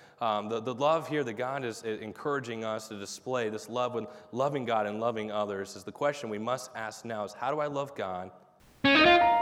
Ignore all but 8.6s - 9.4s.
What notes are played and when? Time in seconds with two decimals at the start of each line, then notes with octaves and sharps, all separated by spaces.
8.85 C#4
8.95 D#4 D#5
9.05 F4 F5
9.21 A#5